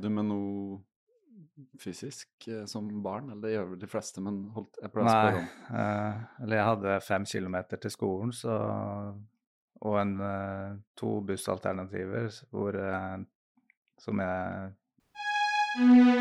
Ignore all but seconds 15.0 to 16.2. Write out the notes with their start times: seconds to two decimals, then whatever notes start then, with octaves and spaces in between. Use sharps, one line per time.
15.14 G#5
15.74 B3